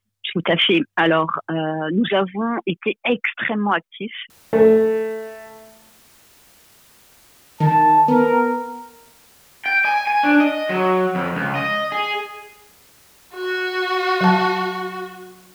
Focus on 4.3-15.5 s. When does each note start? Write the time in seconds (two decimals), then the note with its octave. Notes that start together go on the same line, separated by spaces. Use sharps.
4.53 A3
7.60 D#3 A5
8.08 B3 A#4
9.66 G5
9.85 G#5
10.07 G#5
10.24 D4
10.41 D#5
10.69 F#3
11.15 F2
11.35 C#2
11.56 D#5
11.92 G#4
13.35 F#4
14.21 F#3 A5